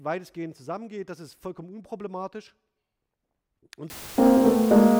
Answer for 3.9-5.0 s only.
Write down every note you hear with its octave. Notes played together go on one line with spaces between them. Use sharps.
A#3 C4
A#3
A3 B3
G#3 A#3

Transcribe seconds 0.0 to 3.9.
weitestgehend zusammengeht. Das ist vollkommen unproblematisch. Und